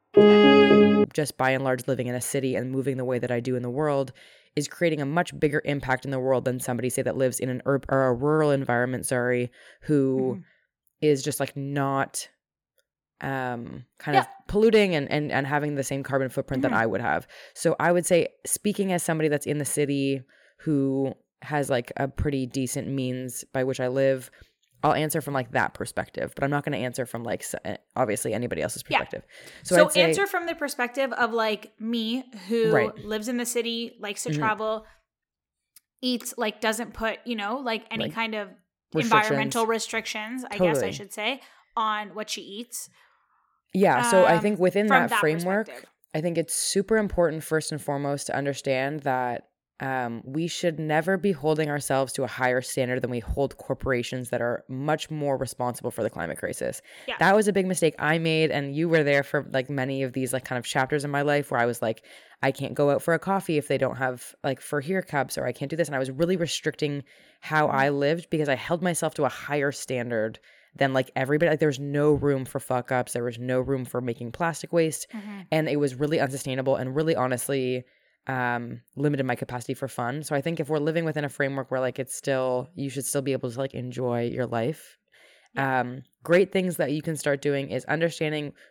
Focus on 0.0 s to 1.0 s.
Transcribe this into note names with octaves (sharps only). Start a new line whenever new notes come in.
G#3 G#4
C#4
G#3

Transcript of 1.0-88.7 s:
just by and large living in a city and moving the way that I do in the world is creating a much bigger impact in the world than somebody say that lives in an urb or a rural environment, sorry, who Mhm. is just like not um kind Yeah. of polluting and, and and having the same carbon footprint Mhm. that I would have. So I would say speaking as somebody that's in the city who has like a pretty decent means by which I live, I'll answer from like that perspective, but I'm not going to answer from like eh, obviously anybody else's Yeah. perspective. So, So, say, answer from the perspective of like me who Right. lives in the city, likes to Mhm. travel, eats like doesn't put, you know, like any Like, kind of restrictions. environmental restrictions, I guess I should say, on what she eats. yeah. So I um, think within that, that framework. I think it's super important first and foremost to understand that um, we should never be holding ourselves to a higher standard than we hold corporations that are much more responsible for the climate crisis. Yeah. That was a big mistake I made, and you were there for like many of these like kind of chapters in my life where I was like, I can't go out for a coffee if they don't have like for here cups, or I can't do this, and I was really restricting how I lived because I held myself to a higher standard than like everybody. Like there was no room for fuck ups, there was no room for making plastic waste, Mhm. and it was really unsustainable and really honestly um limited my capacity for fun. So i think if we're living within a framework where like it's still you should still be able to like enjoy your life. Um great things that you can start doing is understanding